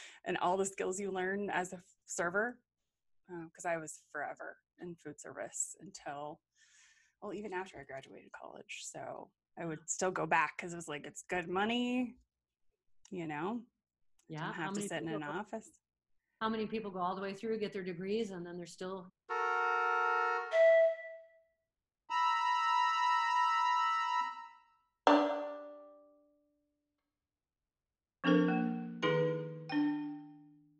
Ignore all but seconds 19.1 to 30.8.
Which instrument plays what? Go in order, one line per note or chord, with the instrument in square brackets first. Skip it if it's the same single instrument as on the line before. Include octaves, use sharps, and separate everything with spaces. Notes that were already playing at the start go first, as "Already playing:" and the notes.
[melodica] F#4 A4 A#4
[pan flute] E5
[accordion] A#5 B5 E6
[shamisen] D4 G4
[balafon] F3 C4 D4 A4 A#4 C5
A#3
D#3 D#4 E4 G#4 B4 C6
D4 G5